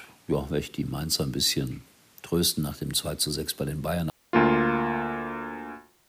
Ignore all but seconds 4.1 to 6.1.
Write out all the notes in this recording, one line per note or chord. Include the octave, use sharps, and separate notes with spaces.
D2 A#3 F4